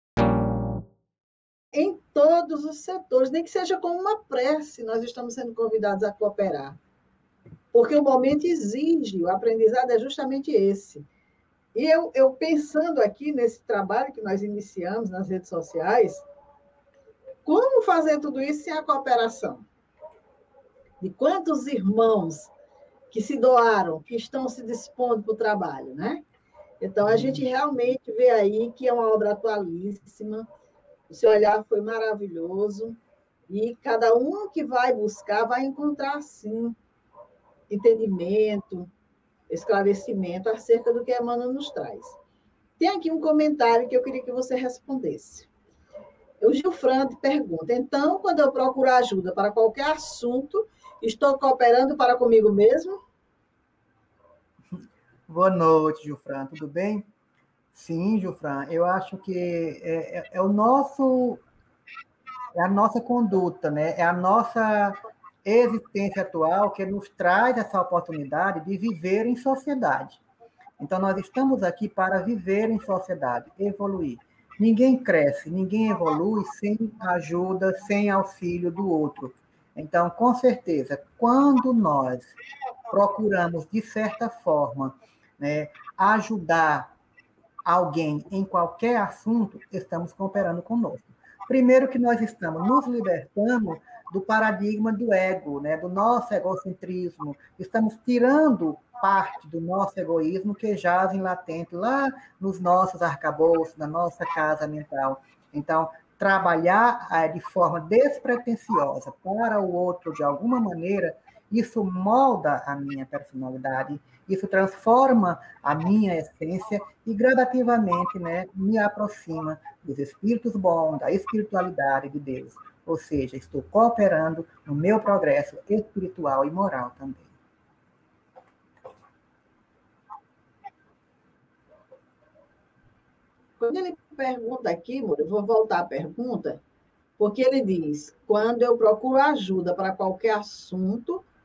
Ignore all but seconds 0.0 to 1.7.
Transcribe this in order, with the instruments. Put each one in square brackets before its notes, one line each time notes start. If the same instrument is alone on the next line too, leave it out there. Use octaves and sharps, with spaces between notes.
[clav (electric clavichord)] A#1 A#2 G3 A#3 C#4